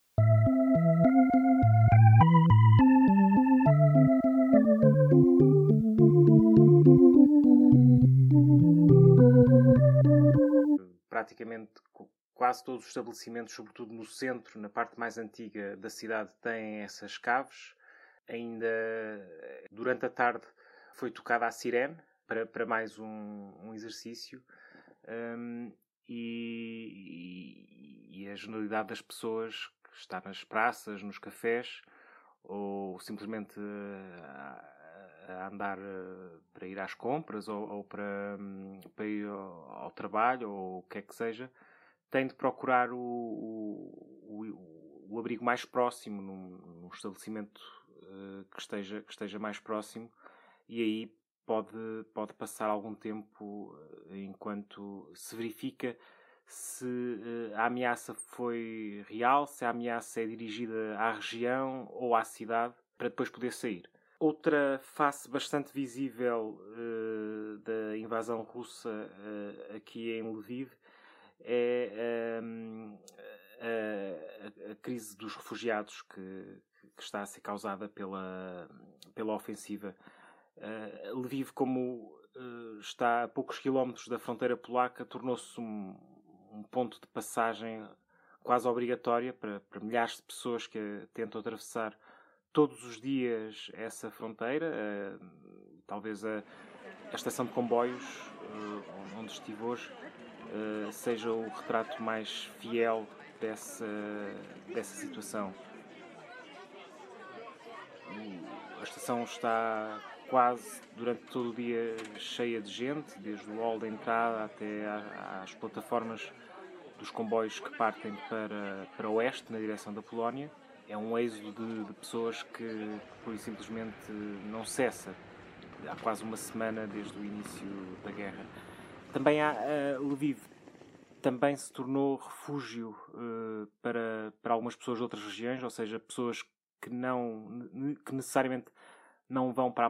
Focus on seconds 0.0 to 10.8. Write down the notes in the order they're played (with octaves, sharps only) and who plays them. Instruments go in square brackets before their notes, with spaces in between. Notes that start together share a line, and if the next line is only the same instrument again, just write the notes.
[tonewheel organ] A2 E5
C4
E3
C4 F5
C4
A2
A2 G5
E3 B5
A2 B5
C4 A5
G3
C4
D3 E5
C4
C4
A3 D5
D3 C5
C4 F4
D3 G4
A3
D3 F4
A3 E4
D3 F4
C4 F4
D4
B3
C3
C3
D4
E3
C3 G4
B3 B4
C3 C5
C3 D5
D4 D5
D4 C5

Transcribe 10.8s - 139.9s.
praticamente quase todos os estabelecimentos, sobretudo no centro, na parte mais antiga da cidade, têm essas caves. Ainda durante a tarde foi tocada a sirene para, para mais um, um exercício um, e, e, a generalidade das pessoas que está nas praças, nos cafés ou simplesmente a, a andar eh, para ir às compras ou, ou para, hum, para ir ao, ao, trabalho ou o que é que seja, tem de procurar o, o, o abrigo mais próximo num, num estabelecimento uh, que, esteja, que esteja mais próximo e aí pode, pode passar algum tempo eh, enquanto se verifica se uh, a ameaça foi real, se a ameaça é dirigida à região ou à cidade, para depois poder sair. Outra face bastante visível uh, da invasão russa uh, aqui em Lviv é ehm, a, a, crise dos refugiados que, que, está a ser causada pela, pela ofensiva Uh, Lviv, como uh, está a poucos quilómetros da fronteira polaca, tornou-se um, um, ponto de passagem quase obrigatória para, para, milhares de pessoas que tentam atravessar todos os dias essa fronteira. Uh, talvez a, a, estação de comboios, onde estive hoje, seja o retrato mais fiel dessa, dessa situação. A estação está quase durante todo o dia cheia de gente, desde o hall da entrada até às plataformas dos comboios que partem para, para oeste, na direção da Polónia. É um êxodo de, de pessoas que, que simplesmente não cessa. Há quase uma semana desde o início da guerra. Também há uh, Lviv, também se tornou refúgio uh, para, para algumas pessoas de outras regiões, ou seja, pessoas que não que necessariamente não vão para a